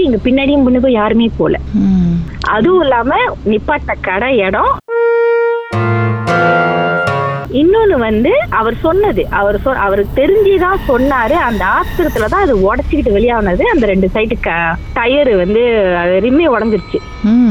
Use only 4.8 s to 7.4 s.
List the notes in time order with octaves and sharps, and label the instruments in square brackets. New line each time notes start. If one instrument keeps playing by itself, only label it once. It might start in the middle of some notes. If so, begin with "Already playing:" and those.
[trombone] A#4
[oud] A2 [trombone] F4
[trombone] F2 [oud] E3 F3 B3 [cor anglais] F5
[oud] C#3